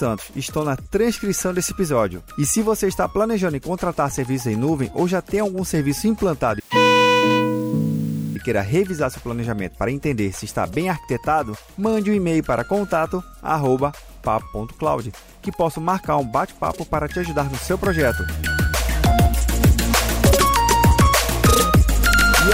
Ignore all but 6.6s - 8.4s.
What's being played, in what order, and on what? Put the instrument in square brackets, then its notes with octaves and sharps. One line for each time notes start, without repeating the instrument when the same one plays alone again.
[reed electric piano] B2 A3 D#4 [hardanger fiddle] B4
[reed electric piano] B2 A3 D#4
G#2 D#3 A3 C#4